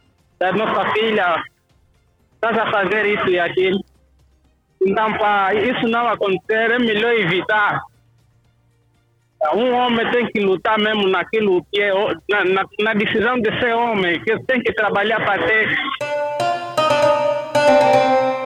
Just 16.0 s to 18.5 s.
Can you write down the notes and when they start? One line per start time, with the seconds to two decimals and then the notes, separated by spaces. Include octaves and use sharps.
16.01 D4
16.40 F4
16.77 D#4
16.90 D4
17.02 D#4
17.55 D4
17.67 C4
17.81 A#3
17.93 C4